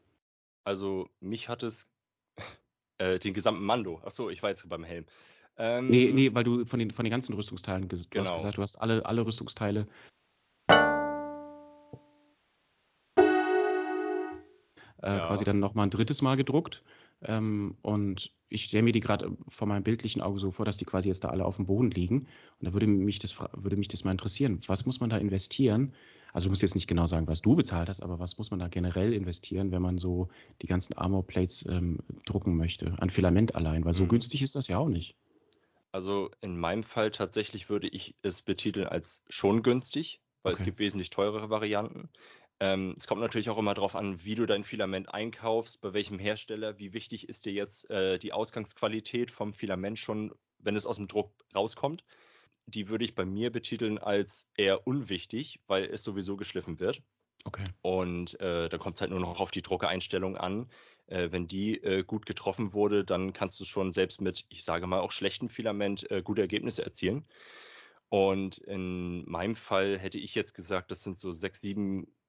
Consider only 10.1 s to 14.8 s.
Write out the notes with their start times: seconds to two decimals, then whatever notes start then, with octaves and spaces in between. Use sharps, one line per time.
10.69 D#2 A3 D4 F#5
13.17 D#4 F4 F#4 G#4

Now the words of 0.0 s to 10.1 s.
Also mich hat es äh, den gesamten Mando. Achso, ich war jetzt beim Helm. Ähm, nee, nee, weil du von den, von den ganzen Rüstungsteilen ges genau. hast gesagt, du hast alle, alle Rüstungsteile